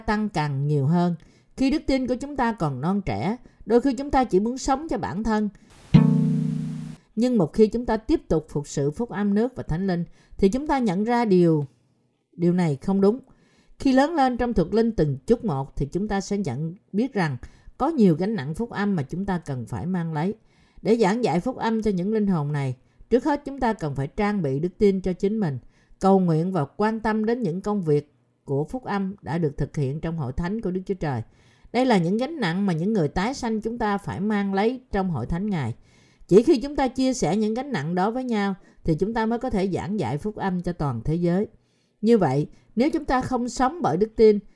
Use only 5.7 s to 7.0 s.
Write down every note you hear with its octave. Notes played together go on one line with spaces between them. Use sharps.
D#3 F#3 A3 B3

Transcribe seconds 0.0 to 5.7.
tăng càng nhiều hơn. Khi đức tin của chúng ta còn non trẻ, đôi khi chúng ta chỉ muốn sống cho bản thân,